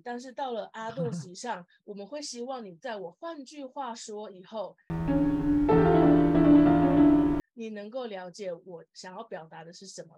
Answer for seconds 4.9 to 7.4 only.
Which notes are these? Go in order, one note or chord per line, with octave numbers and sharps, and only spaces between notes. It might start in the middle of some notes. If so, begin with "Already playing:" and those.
Already playing: E2
D3 C#4
D3
E2 A4
G4
F4
E4
E2 D4
E2 E4
D4
E4
E2 F4
C#4
D4
D3 E4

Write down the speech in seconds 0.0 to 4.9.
但是到了阿 豆以上，我们会希望你在我换句话说以后。